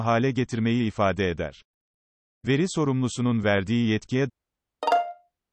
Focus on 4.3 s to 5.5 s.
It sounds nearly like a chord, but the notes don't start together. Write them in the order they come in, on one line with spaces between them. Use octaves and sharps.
D#5 A#5 F5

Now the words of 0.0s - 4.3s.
hale getirmeyi ifade eder. Veri sorumlusunun verdiği yetkiye